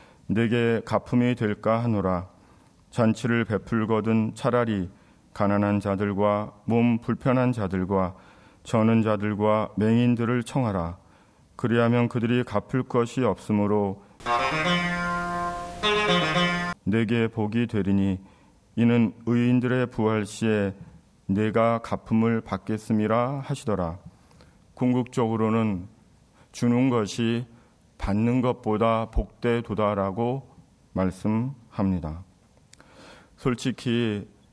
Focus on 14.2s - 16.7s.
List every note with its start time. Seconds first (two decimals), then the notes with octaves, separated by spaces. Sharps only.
14.26 A#2
14.39 C3
14.51 D#3
14.65 F3
15.83 G#3
15.96 G#3
16.08 F3
16.21 D#3
16.35 F3